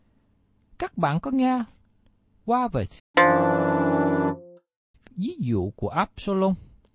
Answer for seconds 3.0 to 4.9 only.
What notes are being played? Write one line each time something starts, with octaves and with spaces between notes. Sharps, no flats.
F#2 E3 F3 D4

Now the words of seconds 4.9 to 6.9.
ví dụ của Absalom